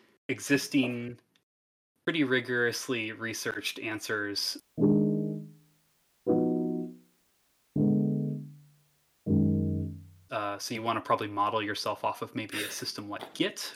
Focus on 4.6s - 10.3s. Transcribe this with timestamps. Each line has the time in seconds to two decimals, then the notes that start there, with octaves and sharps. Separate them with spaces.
4.77 D#3 G#3 D4 G#4
6.26 F3 B3 D#4 F#4 B4
7.76 D3 G#3 B3
9.26 F#2 D#3 G#3